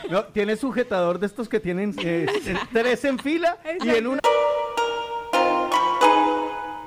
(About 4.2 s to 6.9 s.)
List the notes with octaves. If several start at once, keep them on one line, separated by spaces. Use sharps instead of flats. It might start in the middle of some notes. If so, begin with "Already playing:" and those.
A#4 B4 D5
A#4
D#3 C4 F4
F3 B5 C#6
D#4 G#4 B4